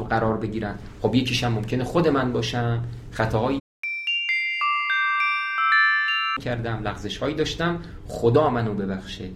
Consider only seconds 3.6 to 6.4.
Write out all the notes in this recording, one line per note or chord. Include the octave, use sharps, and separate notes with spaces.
D7
F7
C7
D6
G6
D7
E6
A6
F7